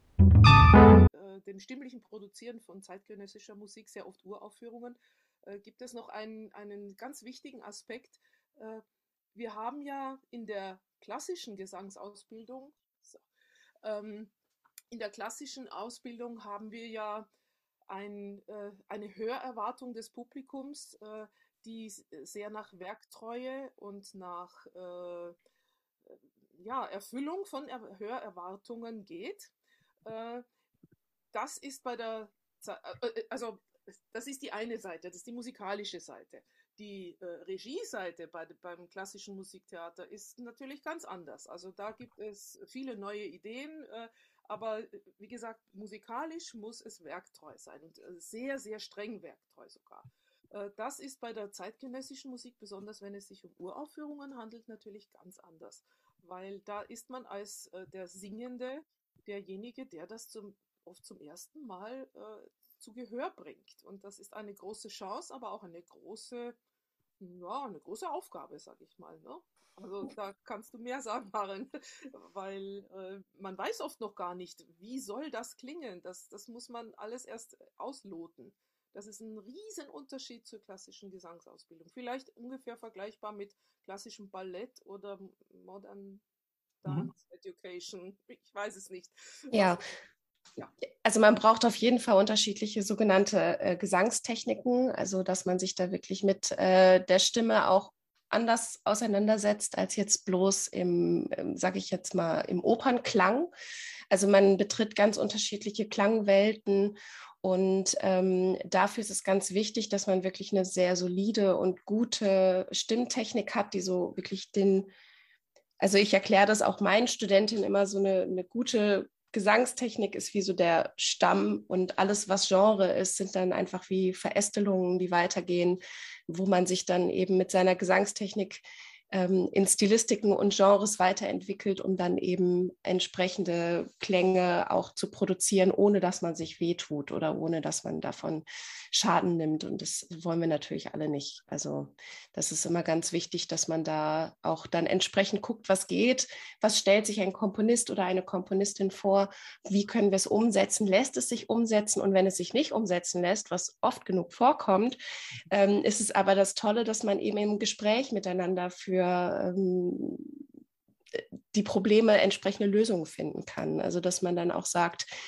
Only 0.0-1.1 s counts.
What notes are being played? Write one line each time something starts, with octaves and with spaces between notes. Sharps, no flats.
F2 G3
E2 G#2
G#1 C#3 A5 D6 D#6
B1 E2
G#3 B3 A4
F2 F#3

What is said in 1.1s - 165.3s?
äh, dem stimmlichen Produzieren von zeitgenössischer Musik, sehr oft Uraufführungen, äh, gibt es noch einen, einen ganz wichtigen Aspekt. Äh, wir haben ja in der klassischen Gesangsausbildung, so, ähm, in der klassischen Ausbildung haben wir ja ein, äh, eine Hörerwartung des Publikums, äh, die sehr nach Werktreue und nach äh, ja, Erfüllung von er Hörerwartungen geht. Äh, das ist bei der, äh, äh, also das ist die eine Seite, das ist die musikalische Seite. Die äh, Regieseite bei, beim klassischen Musiktheater ist natürlich ganz anders. Also da gibt es viele neue Ideen, äh, aber wie gesagt, musikalisch muss es werktreu sein und sehr, sehr streng werktreu sogar. Äh, das ist bei der zeitgenössischen Musik, besonders wenn es sich um Uraufführungen handelt, natürlich ganz anders, weil da ist man als äh, der Singende derjenige, der das zum, oft zum ersten Mal äh, zu Gehör bringt. Und das ist eine große Chance, aber auch eine große, ja, eine große Aufgabe, sage ich mal. Ne? Also da kannst du mehr sagen, Maren, weil äh, man weiß oft noch gar nicht, wie soll das klingen. Das, das muss man alles erst ausloten. Das ist ein Riesenunterschied zur klassischen Gesangsausbildung. Vielleicht ungefähr vergleichbar mit klassischem Ballett oder Modern Dance mhm. Education. Ich weiß es nicht. Ja. Ja. Also man braucht auf jeden Fall unterschiedliche sogenannte äh, Gesangstechniken, also dass man sich da wirklich mit äh, der Stimme auch anders auseinandersetzt als jetzt bloß im, im sage ich jetzt mal, im Opernklang. Also man betritt ganz unterschiedliche Klangwelten und ähm, dafür ist es ganz wichtig, dass man wirklich eine sehr solide und gute Stimmtechnik hat, die so wirklich den, also ich erkläre das auch meinen Studentinnen immer so eine, eine gute Gesangstechnik ist wie so der Stamm und alles, was Genre ist, sind dann einfach wie Verästelungen, die weitergehen, wo man sich dann eben mit seiner Gesangstechnik ähm, in Stilistiken und Genres weiterentwickelt, um dann eben entsprechende Klänge auch zu produzieren, ohne dass man sich wehtut oder ohne dass man davon Schaden nimmt. Und das wollen wir natürlich alle nicht. Also das ist immer ganz wichtig, dass man da auch dann entsprechend guckt, was geht, was stellt sich ein Komponist oder eine Komponistin vor, wie können wir es umsetzen, lässt es sich umsetzen? Und wenn es sich nicht umsetzen lässt, was oft genug vorkommt, ähm, ist es aber das Tolle, dass man eben im Gespräch miteinander für für ähm, die Probleme entsprechende Lösungen finden kann. Also dass man dann auch sagt,